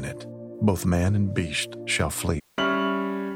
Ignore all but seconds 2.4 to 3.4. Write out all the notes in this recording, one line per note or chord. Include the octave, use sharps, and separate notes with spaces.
G3 C#4 E5 F6 F#7